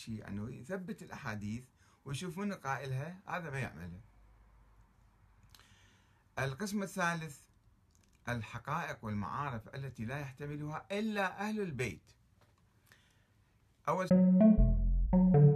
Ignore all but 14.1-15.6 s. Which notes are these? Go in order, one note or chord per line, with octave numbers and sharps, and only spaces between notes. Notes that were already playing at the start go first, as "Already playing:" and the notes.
F#3
A3
F1
F#3
D3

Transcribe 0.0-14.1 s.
شيء أنه يثبت الأحاديث ويشوف من قائلها هذا ما يعمله. القسم الثالث الحقائق والمعارف التي لا يحتملها إلا أهل البيت. أول